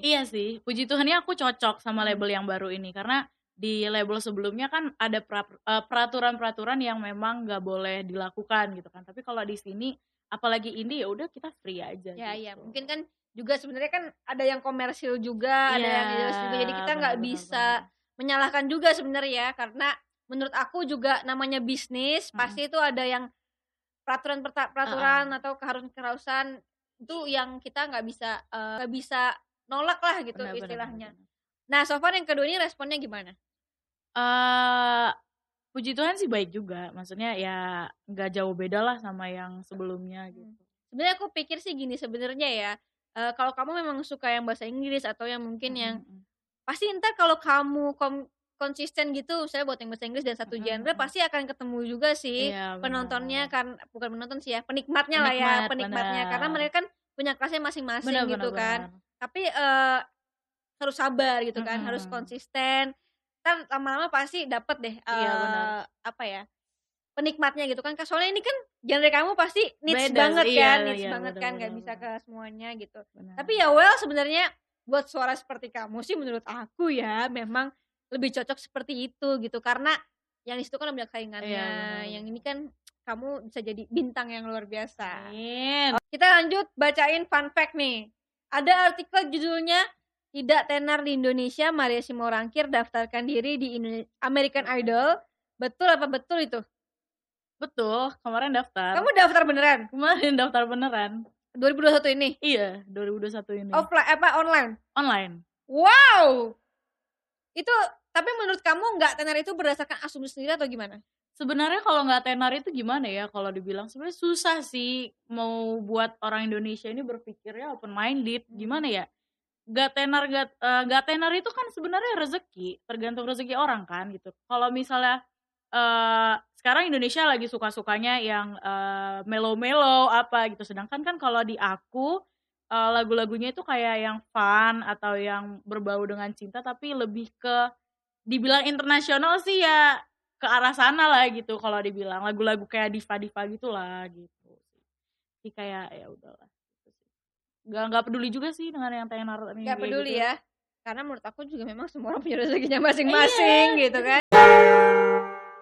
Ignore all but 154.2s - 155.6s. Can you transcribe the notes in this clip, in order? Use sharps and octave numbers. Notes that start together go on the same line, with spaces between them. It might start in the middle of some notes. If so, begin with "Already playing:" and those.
G3 G#4 A#4